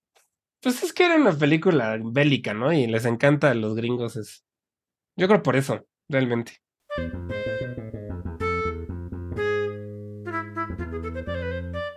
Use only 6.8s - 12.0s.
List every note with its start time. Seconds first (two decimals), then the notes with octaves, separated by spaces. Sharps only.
6.90 D5
6.98 E2 C5
7.13 F2
7.29 G#2 C5
7.46 A2
7.61 B2
7.77 A2
7.93 G#2
8.09 F2
8.25 E2
8.40 F2 A4
8.65 E2
8.89 F2
9.12 F2
9.31 A2
9.35 G#2 G#4
10.25 F4
10.32 E4
10.55 E4
10.70 F2
10.78 E2 F4
10.91 G#4
11.03 A4
11.14 C5
11.26 F2 D5
11.35 C5
11.42 B4
11.51 C5
11.74 D5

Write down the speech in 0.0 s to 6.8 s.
Pues es que era una película bélica, ¿no? Y les encanta a los gringos. Es... Yo creo por eso, realmente.